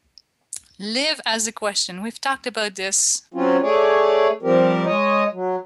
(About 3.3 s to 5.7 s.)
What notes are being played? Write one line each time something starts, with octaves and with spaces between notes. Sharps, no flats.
F#3 C4 C#4 F4
A3 G#4 C#5 D5
F3 G3 C4 G4 A#4
G#3 C#5 D#5
F#3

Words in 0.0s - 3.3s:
Live as a question. We've talked about this.